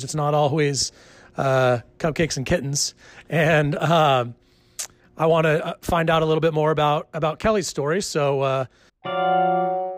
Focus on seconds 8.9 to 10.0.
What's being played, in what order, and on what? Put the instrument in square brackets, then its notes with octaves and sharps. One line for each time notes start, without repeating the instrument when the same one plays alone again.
[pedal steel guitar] F3 D5 F5 [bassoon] F#3 [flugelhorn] F#5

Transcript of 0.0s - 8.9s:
It's not always uh, cupcakes and kittens. And um, I want to uh, find out a little bit more about about Kelly's story. So, uh,